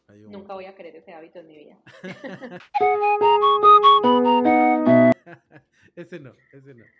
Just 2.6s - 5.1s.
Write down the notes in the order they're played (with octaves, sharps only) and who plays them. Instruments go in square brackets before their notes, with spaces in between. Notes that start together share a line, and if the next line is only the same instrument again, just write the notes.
[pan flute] G#5
[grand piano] G#4 [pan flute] F#5
[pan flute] G#5
[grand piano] G#4 [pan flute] A#5
[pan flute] C#6
[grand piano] G#4 [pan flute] D#6
[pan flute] C#6
[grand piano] B3 [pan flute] B5
[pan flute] A#5
[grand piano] D#4 [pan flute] F#5
[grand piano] B2 [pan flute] E5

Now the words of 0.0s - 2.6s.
Nunca voy a querer ese hábito en mi vida.